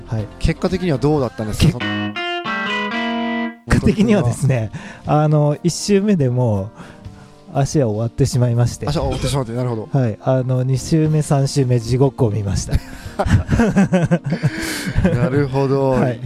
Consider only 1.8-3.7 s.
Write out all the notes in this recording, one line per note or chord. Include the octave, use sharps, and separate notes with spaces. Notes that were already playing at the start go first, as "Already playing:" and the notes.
G#2 F#4
F4
G3 A3
G#3 B4
A#3 E4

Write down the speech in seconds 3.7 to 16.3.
結果的にはですね あの1周目でもう 足は終わってしまいまして。足を折ってしまってなるほど。はい、あの2周目、3周目地獄を見ました。なるほど、はい。